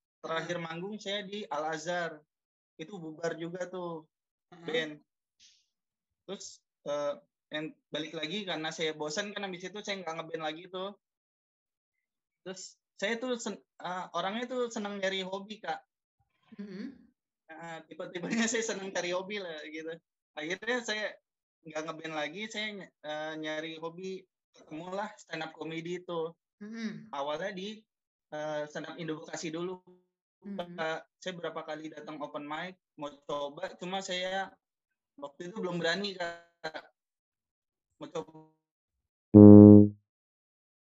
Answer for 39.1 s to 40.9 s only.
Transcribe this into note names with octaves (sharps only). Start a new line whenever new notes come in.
G#2